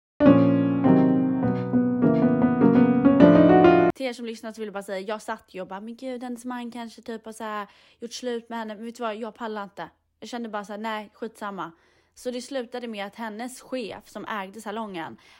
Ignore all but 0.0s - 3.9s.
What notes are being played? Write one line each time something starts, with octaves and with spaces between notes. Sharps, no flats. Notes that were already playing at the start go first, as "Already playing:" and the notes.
D4
A#2 F3 C#4
C3 D#3 F#3 C4
B2 F#3 B3
B3
C#3 E3 A#3
B3
B3
C#3 F#3 A#3
B3
C#4
A2 F3 D4
D#4
F#4
F4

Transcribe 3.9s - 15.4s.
Till er som lyssnar så vill jag bara säga, jag satt ju och bara, men gud hennes man kanske typ har så här, gjort slut med henne. Men vet du vad, jag pallar inte. Jag kände bara så här, nej skitsamma. Så det slutade med att hennes chef som ägde salongen